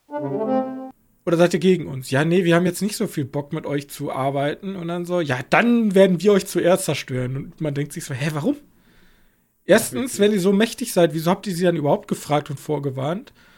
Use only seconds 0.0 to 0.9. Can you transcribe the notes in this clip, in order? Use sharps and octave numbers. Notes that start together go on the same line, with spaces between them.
D4
C#3
G3
A3
C4